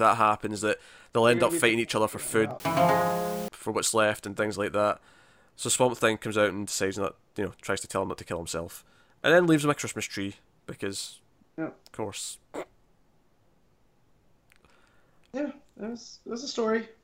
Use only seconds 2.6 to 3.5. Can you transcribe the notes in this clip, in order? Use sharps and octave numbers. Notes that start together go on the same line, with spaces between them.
E3
F3
G#3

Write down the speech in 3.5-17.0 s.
for what's left and things like that. So Swamp Thing comes out and decides not, you know, tries to tell him not to kill himself, and then leaves him a Christmas tree because, Yeah. of course, Yeah, it was, it was a story.